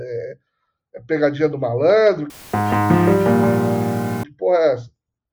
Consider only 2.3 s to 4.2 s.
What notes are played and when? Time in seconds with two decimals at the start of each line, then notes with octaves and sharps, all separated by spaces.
2.54 G#2
2.72 G#2
2.90 F3
3.07 G3
3.26 A#2
3.43 A#2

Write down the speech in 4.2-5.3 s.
Que porra é essa?